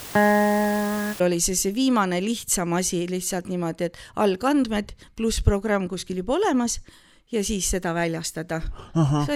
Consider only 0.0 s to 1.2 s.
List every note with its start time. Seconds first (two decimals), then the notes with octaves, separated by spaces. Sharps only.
0.15 G#3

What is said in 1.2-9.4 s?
oli see, see viimane lihtsam asi lihtsalt niimoodi, et algandmed pluss programm kuskil juba olemas ja siis seda väljastada. see